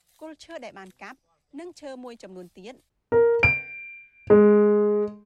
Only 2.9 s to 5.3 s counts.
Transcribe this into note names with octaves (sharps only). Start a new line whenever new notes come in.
A#4
D7
G#3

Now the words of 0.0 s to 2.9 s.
គល់ឈើដែលបានកាប់និងឈើមួយចំនួនទៀត